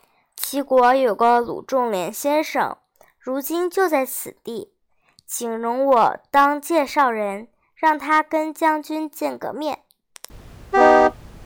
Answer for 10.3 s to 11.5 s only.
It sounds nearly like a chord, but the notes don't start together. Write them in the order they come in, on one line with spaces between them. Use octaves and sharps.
G4 B3 D#4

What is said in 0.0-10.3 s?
：“齐国有个鲁仲连先生，如今就在此地，请容我当介绍人，让他跟将军见个面。”